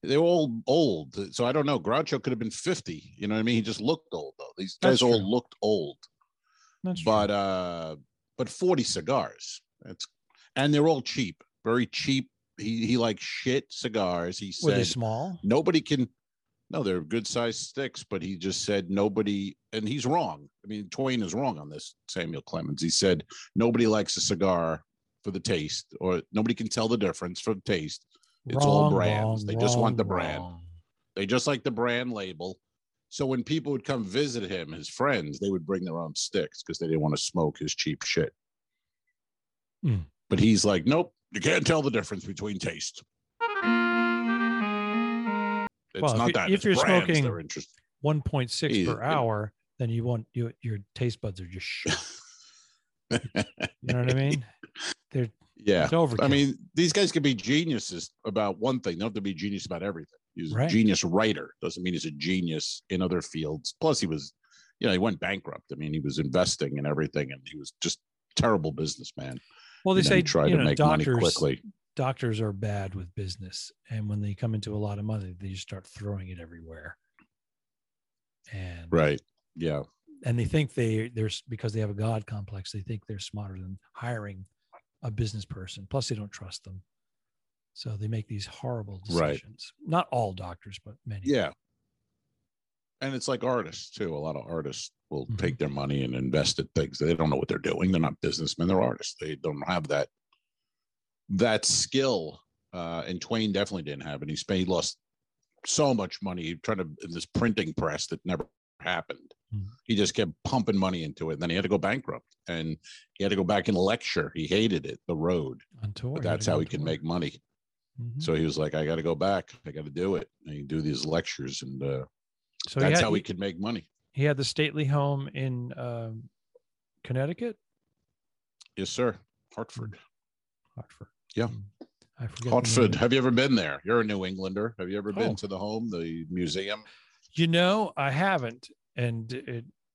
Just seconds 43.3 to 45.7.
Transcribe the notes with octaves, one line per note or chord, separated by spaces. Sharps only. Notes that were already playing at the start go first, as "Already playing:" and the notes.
A#4
G#4
G4
A#3 F4
A#3
G4
G4
G4
G#3 G#4
A#3
G#3 A#4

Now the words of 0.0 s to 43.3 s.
they're all old. So I don't know. Groucho could have been 50. You know what I mean? He just looked old though. These guys all looked old. That's true. but uh but 40 cigars that's and they're all cheap very cheap he he likes shit cigars he were they small? nobody can no they're good sized sticks but he just said nobody and he's wrong i mean twain is wrong on this samuel clemens he said nobody likes a cigar for the taste or nobody can tell the difference from taste It's all brands. They just want the brand. wrong. they just like the brand label so when people would come visit him his friends they would bring their own sticks because they didn't want to smoke his cheap shit Hmm. but he's like nope you can't tell the difference between taste